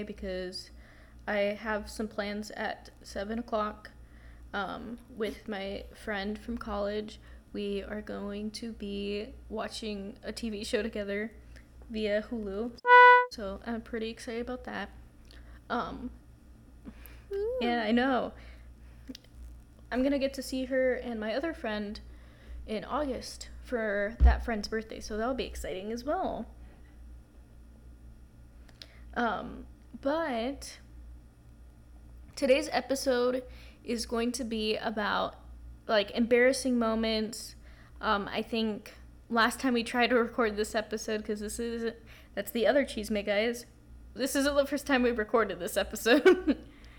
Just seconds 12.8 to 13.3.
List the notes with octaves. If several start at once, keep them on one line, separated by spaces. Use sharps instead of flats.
B4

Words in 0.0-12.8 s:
because I have some plans at seven o'clock um, with my friend from college. We are going to be watching a TV show together via Hulu,